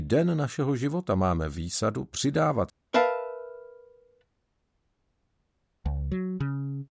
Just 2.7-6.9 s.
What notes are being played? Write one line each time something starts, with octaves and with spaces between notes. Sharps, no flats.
A#4 B4 E5 F5 A5
C#2
F#3
C#3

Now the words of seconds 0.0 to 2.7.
den našeho života máme výsadu přidávat